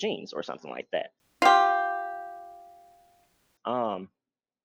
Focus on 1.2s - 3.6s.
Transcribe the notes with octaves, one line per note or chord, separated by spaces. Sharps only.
F4 G4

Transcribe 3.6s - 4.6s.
Um,